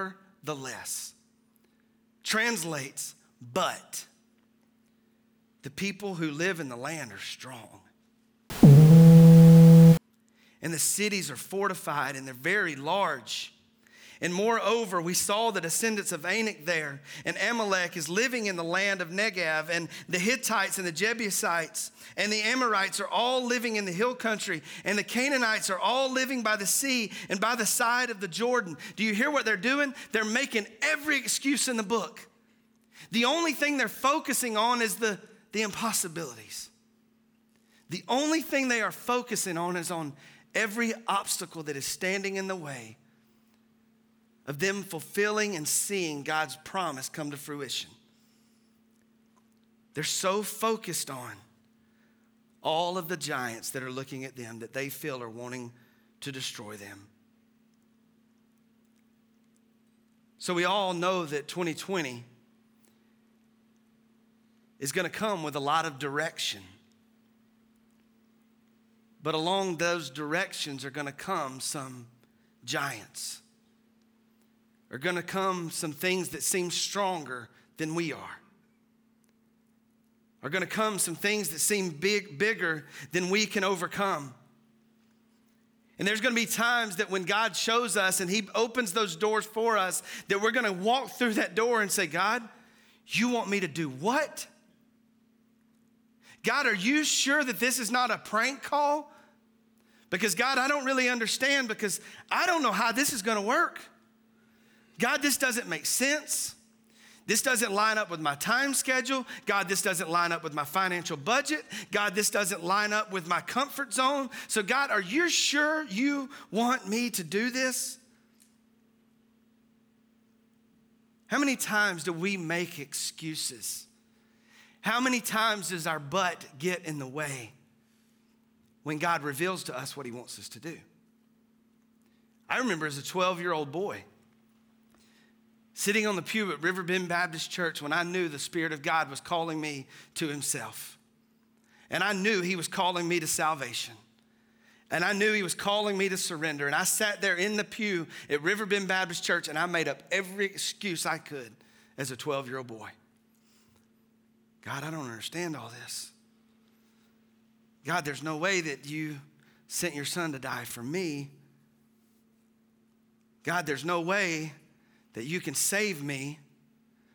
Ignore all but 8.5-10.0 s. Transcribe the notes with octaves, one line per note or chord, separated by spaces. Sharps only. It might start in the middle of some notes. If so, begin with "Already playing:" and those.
C#3
D#3
E3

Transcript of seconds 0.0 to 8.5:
Nevertheless, translates, but the people who live in the land are strong